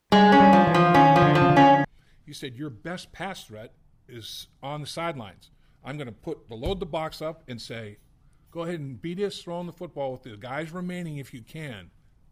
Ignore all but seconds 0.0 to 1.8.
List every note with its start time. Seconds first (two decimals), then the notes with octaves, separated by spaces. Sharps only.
0.12 G3 G#3
0.32 C#4
0.40 G3
0.53 F3
0.67 E3
0.74 F3
0.94 D#3 C#4
1.16 F3
1.22 D3
1.35 F3
1.42 C#3
1.50 D3
1.56 C#4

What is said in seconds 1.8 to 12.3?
He said, Your best pass threat is on the sidelines. I'm going to put the load the box up and say, Go ahead and beat us throwing the football with the guys remaining if you can.